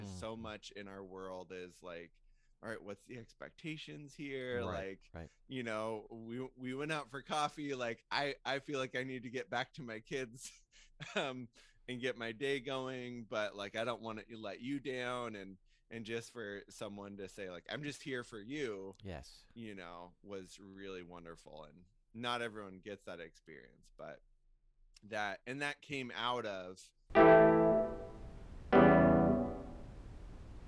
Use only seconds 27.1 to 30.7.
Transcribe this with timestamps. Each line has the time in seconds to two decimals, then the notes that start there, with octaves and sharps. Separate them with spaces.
27.15 E3 A3 E4 G4
28.73 E2 C#3 G3 B3